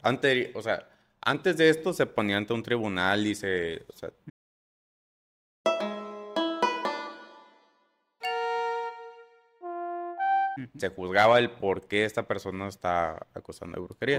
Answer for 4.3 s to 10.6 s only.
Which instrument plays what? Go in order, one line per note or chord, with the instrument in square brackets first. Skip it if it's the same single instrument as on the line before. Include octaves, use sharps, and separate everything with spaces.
[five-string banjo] E5
G#3
E4
B4
D4
[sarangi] A#4 [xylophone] F#5 A6 F7
[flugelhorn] F4
G5